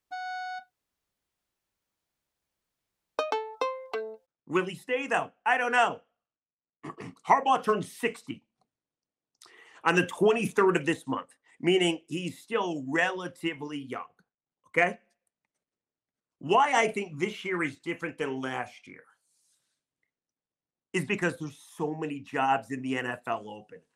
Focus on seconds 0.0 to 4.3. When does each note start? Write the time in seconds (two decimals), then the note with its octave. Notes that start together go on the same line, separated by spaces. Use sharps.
0.11 F#5
3.19 D#5
3.32 A4
3.61 C5
3.93 A3